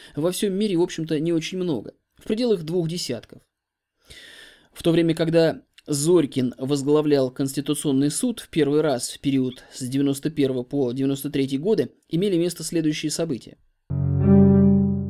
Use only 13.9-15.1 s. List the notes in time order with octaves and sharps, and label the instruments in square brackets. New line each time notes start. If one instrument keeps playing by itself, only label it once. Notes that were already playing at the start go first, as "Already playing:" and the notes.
Already playing: [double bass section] F#2 C#3
G3